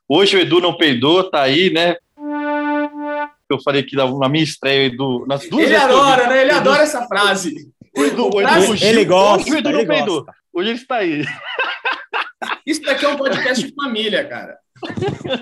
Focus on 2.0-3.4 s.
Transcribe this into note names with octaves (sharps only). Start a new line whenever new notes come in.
D4
D4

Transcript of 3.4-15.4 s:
Eu falei que na minha estreia, Edu. Nas duas ele adora, né? Ele Edu... adora essa frase. O Edu, o Edu, ele gosta. O Edu não peidou. Hoje ele está aí. Isso daqui é um podcast de família, cara.